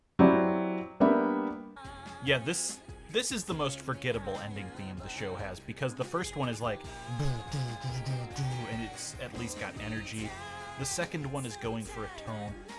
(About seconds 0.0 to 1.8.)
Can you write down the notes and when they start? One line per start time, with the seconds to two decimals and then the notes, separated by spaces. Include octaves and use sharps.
0.19 F#3 C4 E4 F#4 G4 D5
1.00 G3 A#3 B3 D4 G4 E5